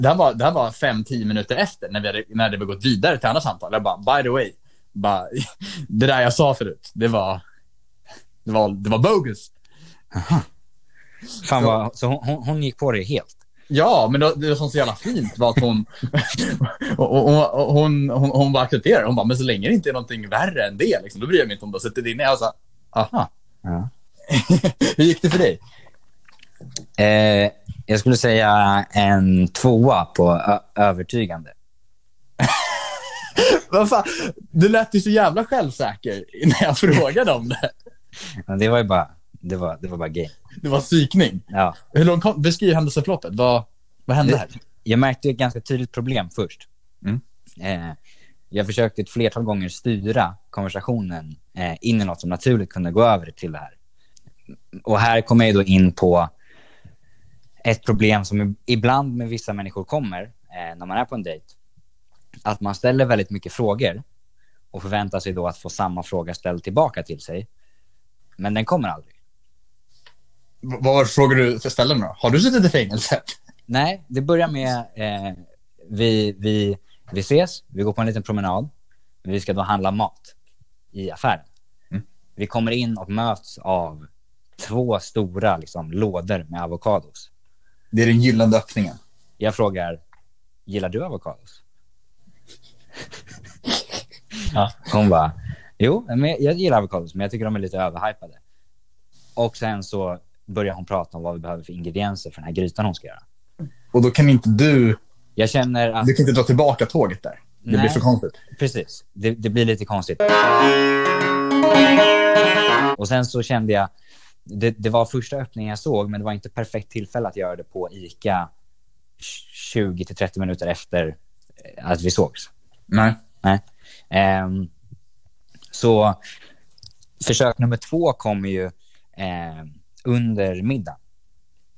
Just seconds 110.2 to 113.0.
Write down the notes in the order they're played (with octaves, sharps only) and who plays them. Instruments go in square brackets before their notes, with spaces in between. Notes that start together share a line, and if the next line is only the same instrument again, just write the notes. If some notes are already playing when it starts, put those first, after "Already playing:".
Already playing: [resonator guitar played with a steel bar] G#3
[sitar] G#2
A#2
C#3
[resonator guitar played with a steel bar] F#3
F#3
C#4
D#4
[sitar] G#3
[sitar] F#3 [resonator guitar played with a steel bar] C#4
[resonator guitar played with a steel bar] C#4
[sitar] G#3 [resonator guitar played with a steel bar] D#4
[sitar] G#3
F#3
G#3
A#2
C#3